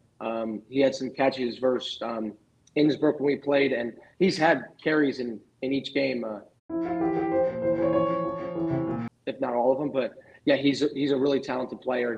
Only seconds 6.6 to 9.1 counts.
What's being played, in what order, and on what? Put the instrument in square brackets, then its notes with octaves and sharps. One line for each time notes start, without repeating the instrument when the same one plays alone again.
[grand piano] F3 E4
F3 F4
E3 G4
E3 G4
F3 C5
A#2 C5
E3 C5
C5
E3 C#5
F3 C#5
F3
F3
F3
E3
C3
A#2